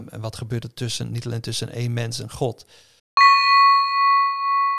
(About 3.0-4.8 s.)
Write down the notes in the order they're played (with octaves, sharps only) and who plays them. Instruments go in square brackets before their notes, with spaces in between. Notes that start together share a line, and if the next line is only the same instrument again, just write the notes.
[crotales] C#6 B6